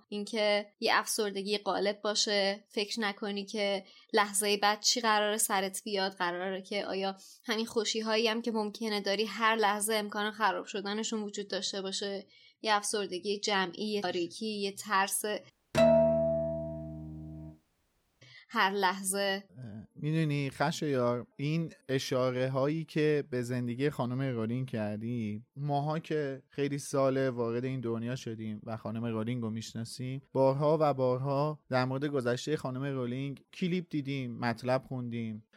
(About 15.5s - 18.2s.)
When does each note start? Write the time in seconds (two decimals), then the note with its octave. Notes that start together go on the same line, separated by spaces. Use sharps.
15.75 D#2 E5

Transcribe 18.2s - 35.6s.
هر لحظه. می‌دونی خشایار این اشاره هایی که به زندگی خانم رولینگ کردی ماها که خیلی سال وارد این دنیا شدیم و خانم رولینگ رو می‌شناسیم بارها و بارها در مورد گذشته خانم رولینگ کلیپ دیدیم مطلب خوندیم.